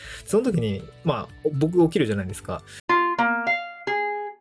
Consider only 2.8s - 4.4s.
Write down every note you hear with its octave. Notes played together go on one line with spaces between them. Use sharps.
F4
A#3
F5
G#4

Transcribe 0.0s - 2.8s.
その時に、まあ、僕起きるじゃないですか。